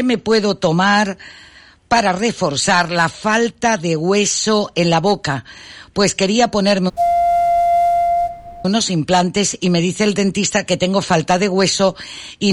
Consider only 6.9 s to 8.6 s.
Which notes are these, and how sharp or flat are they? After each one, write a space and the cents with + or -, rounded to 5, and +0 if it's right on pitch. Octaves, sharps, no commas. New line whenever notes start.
F5 -15